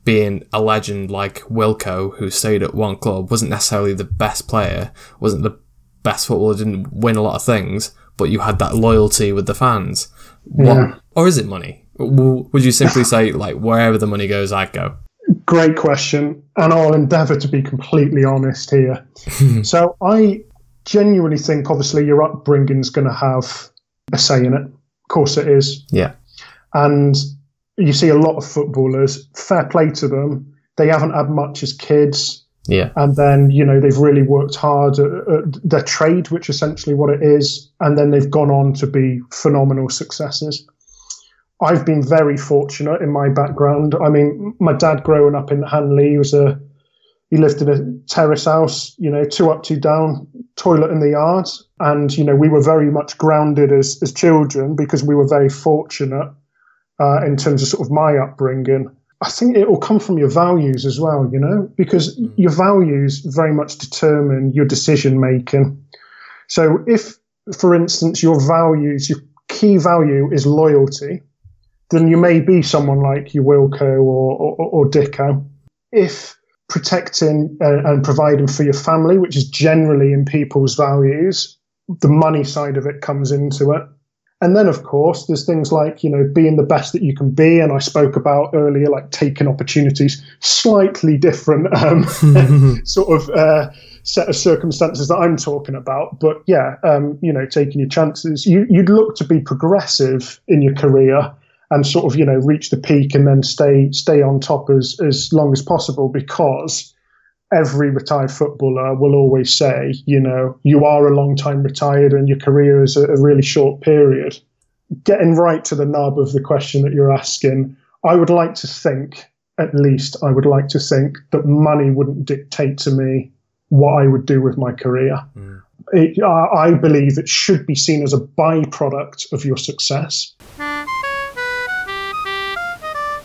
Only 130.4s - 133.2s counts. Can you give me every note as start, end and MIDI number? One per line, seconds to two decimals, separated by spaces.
130.59 130.81 62
130.88 131.02 84
131.03 131.28 73
131.37 131.64 71
131.68 131.82 78
131.87 132.10 67
132.13 132.25 87
132.25 132.56 67
132.56 132.73 77
132.83 132.93 75
132.95 133.16 74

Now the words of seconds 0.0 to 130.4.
being a legend like Wilco who stayed at one club, wasn't necessarily the best player, wasn't the best footballer, didn't win a lot of things, but you had that loyalty with the fans? What, yeah. or is it money? Would you simply say, like, wherever the money goes, I go? Great question. And I'll endeavour to be completely honest here. so I genuinely think, obviously, your upbringing's going to have a say in it. Of course, it is. Yeah. And you see a lot of footballers, fair play to them, they haven't had much as kids. Yeah. And then, you know, they've really worked hard at, at, their trade, which essentially what it is. And then they've gone on to be phenomenal successes. I've been very fortunate in my background. I mean, my dad growing up in Hanley was a he lived in a terrace house, you know, two up, two down, toilet in the yard, and you know we were very much grounded as as children because we were very fortunate uh, in terms of sort of my upbringing. I think it will come from your values as well, you know, because mm. your values very much determine your decision making. So if, for instance, your values, your key value is loyalty, then you may be someone like your Wilco or, or, or Dicko. If protecting uh, and providing for your family, which is generally in people's values, the money side of it comes into it. And then, of course, there's things like, you know, being the best that you can be. And I spoke about earlier, like taking opportunities, slightly different um, sort of uh, set of circumstances that I'm talking about. But yeah, um, you know, taking your chances. You, you'd look to be progressive in your career and sort of you know reach the peak and then stay stay on top as as long as possible because every retired footballer will always say you know you are a long time retired and your career is a, a really short period. Getting right to the nub of the question that you're asking i would like to think at least i would like to think that money wouldn't dictate to me what i would do with my career. Mm it, I believe it should be seen as a byproduct of your success.